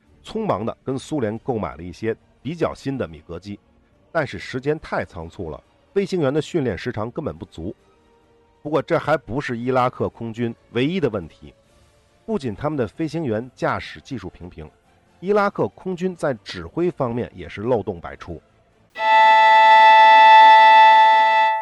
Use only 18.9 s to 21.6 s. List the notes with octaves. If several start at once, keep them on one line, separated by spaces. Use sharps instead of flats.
E5 A5